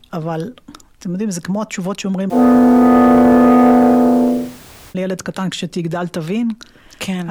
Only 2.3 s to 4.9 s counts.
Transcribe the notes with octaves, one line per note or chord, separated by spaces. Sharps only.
A#2 D3 E3 F3 B3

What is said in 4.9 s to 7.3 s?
לילד קטן, כשתגדל תבין. כן.